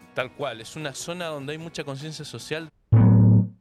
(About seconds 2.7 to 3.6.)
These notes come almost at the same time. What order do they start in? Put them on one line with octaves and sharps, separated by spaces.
A2 B3 F#3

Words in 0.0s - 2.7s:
Tal cual, es una zona donde hay mucha conciencia social.